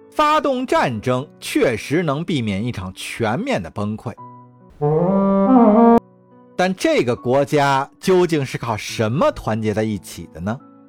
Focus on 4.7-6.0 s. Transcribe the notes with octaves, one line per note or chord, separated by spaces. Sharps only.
D3
D#3
F3
G3
C4
A#3
G#3
A#3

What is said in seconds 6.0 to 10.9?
但这个国家究竟是靠什么团结在一起的呢？